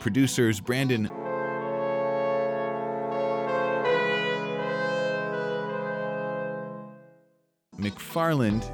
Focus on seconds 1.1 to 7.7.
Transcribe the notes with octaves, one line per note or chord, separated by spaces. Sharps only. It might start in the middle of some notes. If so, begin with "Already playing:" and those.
Already playing: C#3 F3 A3
C5
C#5
C#5
C5
C#3 E3 G#3 B4
C5
B4
C5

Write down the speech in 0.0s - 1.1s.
producers. Brandon